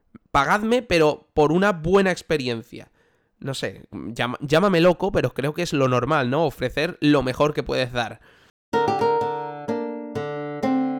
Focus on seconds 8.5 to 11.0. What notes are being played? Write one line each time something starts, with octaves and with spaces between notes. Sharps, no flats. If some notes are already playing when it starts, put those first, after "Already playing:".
D3 A#4
G4
A#4
D3
A#3 D4
D3
D3 C4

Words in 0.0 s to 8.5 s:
pagadme, pero por una buena experiencia no sé, llámame loco, pero creo que es lo normal, ¿no? Ofrecer lo mejor que puedes dar.